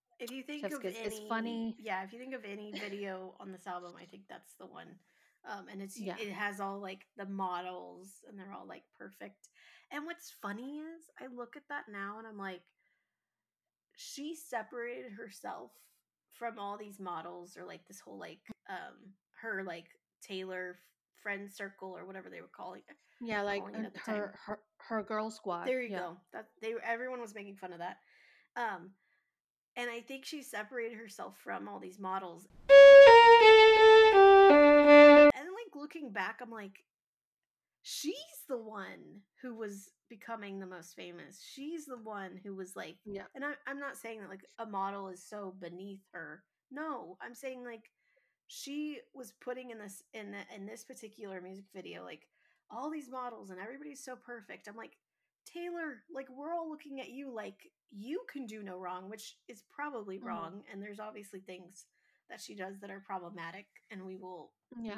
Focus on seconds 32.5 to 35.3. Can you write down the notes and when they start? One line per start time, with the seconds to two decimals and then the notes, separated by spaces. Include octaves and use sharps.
32.71 C#5
33.06 A#4
33.43 A4
33.78 A4
34.15 G4
34.50 D4
34.87 D4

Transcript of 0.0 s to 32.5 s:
If you think of kiss. any, It's funny. Yeah, if you think of any video on this album, I think that's the one. Um, and it's Yeah. it has all like the models, and they're all like perfect. And what's funny is, I look at that now, and I'm like, she separated herself from all these models, or like this whole like um her like Taylor friend circle or whatever they were calling it. yeah, like it uh, her time. her her girl squad. There you yeah. go. That they everyone was making fun of that. Um and I think she separated herself from all these models.